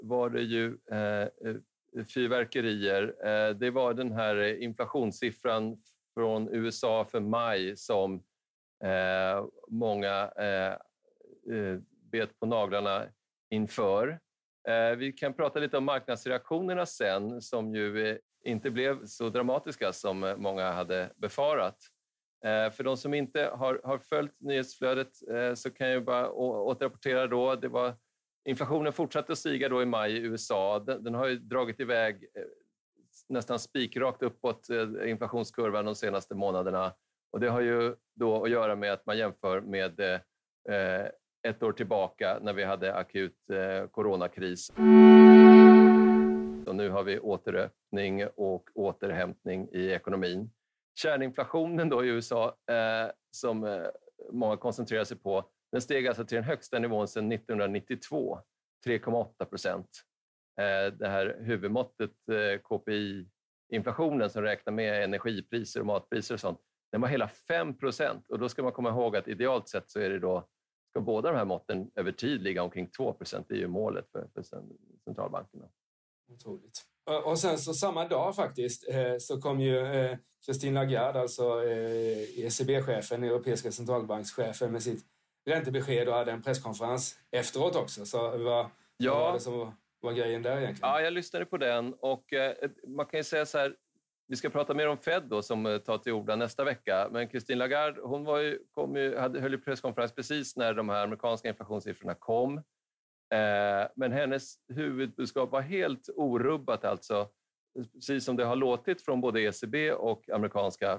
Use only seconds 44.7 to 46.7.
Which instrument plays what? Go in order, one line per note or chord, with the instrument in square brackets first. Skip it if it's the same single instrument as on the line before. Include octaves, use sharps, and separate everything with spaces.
[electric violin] A3 F#4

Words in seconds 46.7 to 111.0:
och nu har vi återöppning och återhämtning i ekonomin. Kärninflationen då i USA, som många koncentrerar sig på, den steg alltså till den högsta nivån sedan 1992, 3,8 procent. Det här huvudmåttet KPI inflationen som räknar med energipriser och matpriser och sånt, den var hela 5 procent. Och då ska man komma ihåg att idealt sett så är det då, ska båda de här måtten över tid ligga omkring 2 procent. Det är ju målet för, för centralbankerna. Otroligt. Och sen så samma dag faktiskt eh, så kom ju eh, Christine Lagarde, alltså ECB-chefen, eh, Europeiska centralbankschefen med sitt räntebesked och hade en presskonferens efteråt också. Så vad, ja. vad var det som var grejen där egentligen? Ja, jag lyssnade på den och eh, man kan ju säga så här, vi ska prata mer om Fed då, som eh, tar till orda nästa vecka. Men Christine Lagarde hon var ju, kom ju, hade, höll ju presskonferens precis när de här amerikanska inflationssiffrorna kom. Eh, men hennes huvudbudskap var helt orubbat alltså. Precis som det har låtit från både ECB och amerikanska